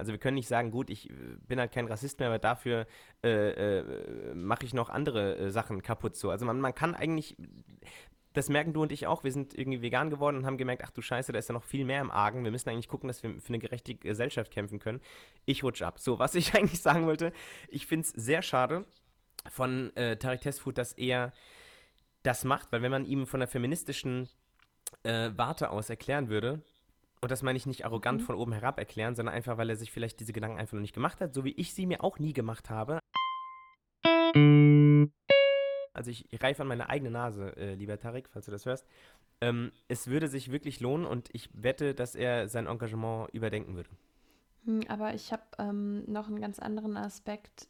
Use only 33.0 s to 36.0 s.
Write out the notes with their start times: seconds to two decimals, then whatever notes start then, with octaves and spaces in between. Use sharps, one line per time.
33.16 C6
34.05 E4
34.35 D3
35.30 C#5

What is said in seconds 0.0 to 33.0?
Also wir können nicht sagen, gut, ich äh, bin halt kein Rassist mehr, aber dafür äh, äh, mache ich noch andere äh, Sachen kaputt so. Also man, man kann eigentlich, das merken du und ich auch. Wir sind irgendwie vegan geworden und haben gemerkt, ach du Scheiße, da ist ja noch viel mehr im Argen. Wir müssen eigentlich gucken, dass wir für eine gerechte Gesellschaft kämpfen können. Ich rutsch ab. So, was ich eigentlich sagen wollte, ich finde es sehr schade von äh, Tarek Tesfut, dass er das macht, weil wenn man ihm von der feministischen äh, Warte aus erklären würde, und das meine ich nicht arrogant mhm. von oben herab erklären, sondern einfach, weil er sich vielleicht diese Gedanken einfach noch nicht gemacht hat, so wie ich sie mir auch nie gemacht habe.